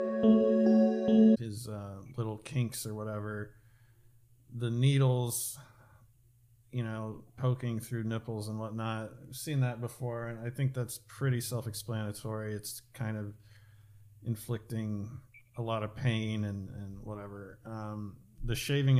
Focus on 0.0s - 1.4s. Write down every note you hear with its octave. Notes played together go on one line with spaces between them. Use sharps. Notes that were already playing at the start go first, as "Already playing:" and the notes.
Already playing: A3 F#4 C#5
A3
F#4
A3